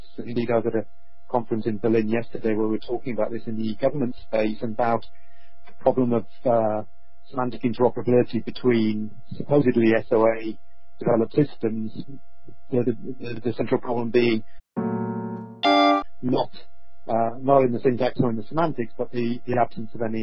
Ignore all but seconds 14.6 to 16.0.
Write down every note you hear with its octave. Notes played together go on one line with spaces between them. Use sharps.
A#2 F#3 A3
D4 G4 F5 G#5 D6 F6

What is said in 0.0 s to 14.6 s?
Indeed, I was at a conference in Berlin yesterday where we were talking about this in the government space and about the problem of uh, semantic interoperability between supposedly SOA developed systems, the, the, the central problem being